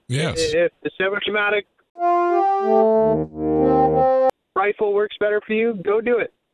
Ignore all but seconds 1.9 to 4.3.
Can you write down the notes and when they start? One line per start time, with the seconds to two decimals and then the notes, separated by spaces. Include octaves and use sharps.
1.98 F4
2.30 G4
2.62 A3
2.94 D#2
3.26 D#2
3.58 C4
3.90 C4